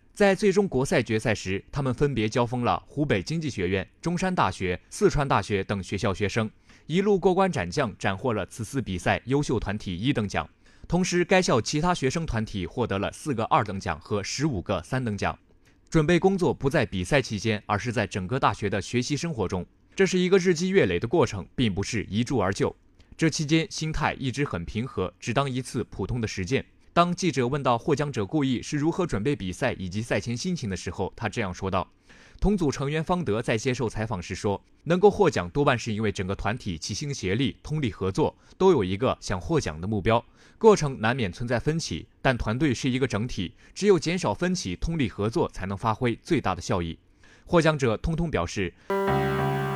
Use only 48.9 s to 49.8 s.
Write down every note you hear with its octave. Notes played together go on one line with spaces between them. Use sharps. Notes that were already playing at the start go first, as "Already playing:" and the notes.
Already playing: G3
C#2
C#2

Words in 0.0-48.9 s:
在最终国赛决赛时，他们分别交锋了湖北经济学院、中山大学、四川大学等学校学生，一路过关斩将，斩获了此次比赛优秀团体一等奖。同时，该校其他学生团体获得了四个二等奖和十五个三等奖。准备工作不在比赛期间，而是在整个大学的学习生活中，这是一个日积月累的过程，并不是一蹴而就。这期间心态一直很平和，只当一次普通的实践。当记者问到获奖者顾意是如何准备比赛以及赛前心情的时候，他这样说道：“同组成员方德在接受采访时说，能够获奖多半是因为整个团体齐心协力、通力合作，都有一个想获奖的目标。过程难免存在分歧，但团队是一个整体，只有减少分歧、通力合作，才能发挥最大的效益。”获奖者通通表示。